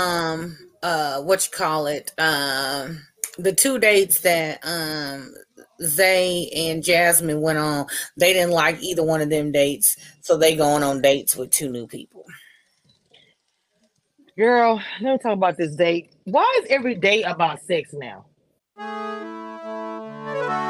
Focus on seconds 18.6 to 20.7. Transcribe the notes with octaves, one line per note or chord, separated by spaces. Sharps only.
A3 G#4
E4
A3
D3
D5
C#5
B4
A3 F#4 A4